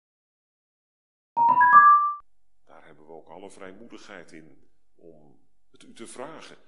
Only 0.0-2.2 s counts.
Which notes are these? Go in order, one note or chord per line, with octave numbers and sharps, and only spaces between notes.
A#5
B5
G#6
D6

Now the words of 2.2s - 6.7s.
daar hebben we ook alle vrijmoedigheid in om het u te vragen.